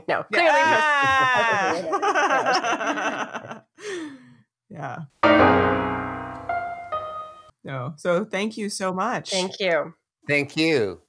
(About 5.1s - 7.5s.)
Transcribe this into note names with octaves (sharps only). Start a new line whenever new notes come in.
A2 D#4 D5 F6
B1 F#2 C4 G#4 A#4
F5
D#5